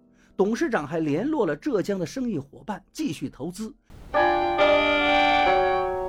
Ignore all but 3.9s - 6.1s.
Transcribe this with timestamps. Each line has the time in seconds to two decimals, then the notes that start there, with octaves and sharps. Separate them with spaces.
4.14 D4 F4 G5 G#5 B5
4.59 G3 D4 D#5 F5
5.03 F#5 G5
5.46 F#3 C#5